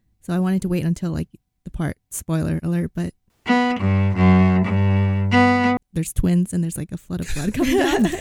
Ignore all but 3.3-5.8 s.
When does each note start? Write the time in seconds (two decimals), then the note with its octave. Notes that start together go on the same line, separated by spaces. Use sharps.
3.46 B3
3.79 G2
4.15 F#2
4.65 G2
5.31 B3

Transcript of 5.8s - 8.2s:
there's twins and there's like a flood of blood coming down.